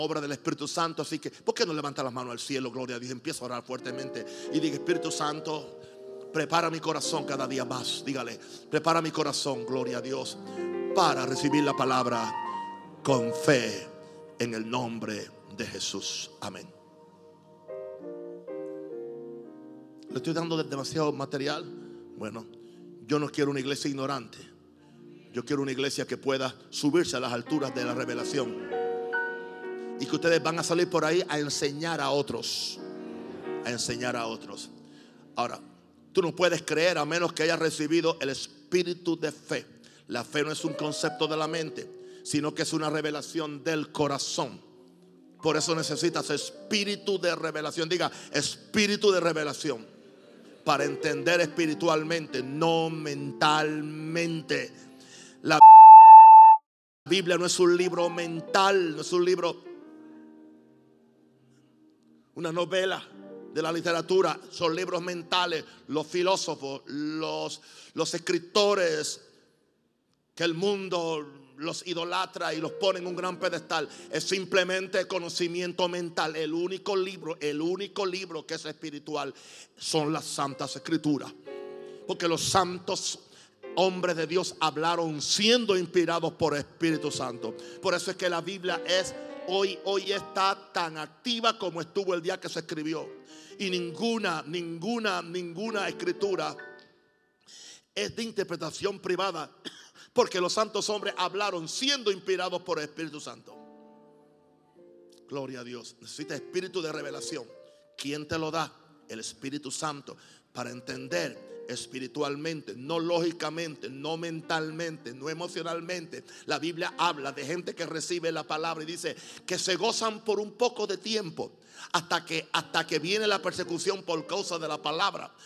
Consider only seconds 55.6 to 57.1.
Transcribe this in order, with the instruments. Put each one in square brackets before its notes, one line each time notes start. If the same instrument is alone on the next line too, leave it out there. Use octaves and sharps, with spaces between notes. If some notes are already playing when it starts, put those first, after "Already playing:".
Already playing: [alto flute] A5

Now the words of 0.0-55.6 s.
obra del Espíritu Santo, así que, ¿por qué no levanta las manos al cielo, gloria a Dios? Empieza a orar fuertemente y diga, Espíritu Santo, prepara mi corazón cada día más. Dígale, prepara mi corazón, gloria a Dios, para recibir la palabra con fe en el nombre de Jesús. Amén. Le estoy dando demasiado material. Bueno, yo no quiero una iglesia ignorante. Yo quiero una iglesia que pueda subirse a las alturas de la revelación. Y que ustedes van a salir por ahí a enseñar a otros. A enseñar a otros. Ahora, tú no puedes creer a menos que hayas recibido el espíritu de fe. La fe no es un concepto de la mente, sino que es una revelación del corazón. Por eso necesitas espíritu de revelación. Diga, espíritu de revelación. Para entender espiritualmente, no mentalmente. La